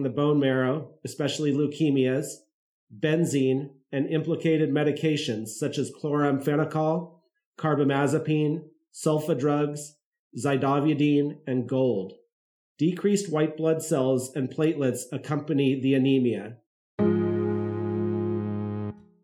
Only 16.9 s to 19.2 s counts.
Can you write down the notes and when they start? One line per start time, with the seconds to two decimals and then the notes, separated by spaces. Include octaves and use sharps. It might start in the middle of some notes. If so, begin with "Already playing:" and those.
16.99 G#2 F3 G#3 F4